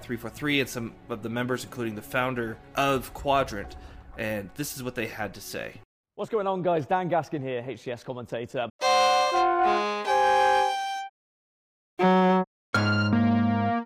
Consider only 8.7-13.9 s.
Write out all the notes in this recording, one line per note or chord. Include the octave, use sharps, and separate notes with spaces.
C5 D5 F#5
F4 F#5
G#3
G4 C5 G5 G#5
F#3
G#2 C#5 F6
A#3